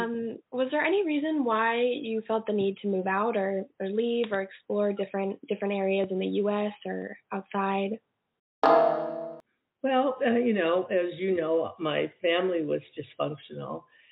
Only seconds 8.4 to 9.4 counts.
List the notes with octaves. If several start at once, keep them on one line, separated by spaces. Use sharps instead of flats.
D#3 E3 A#3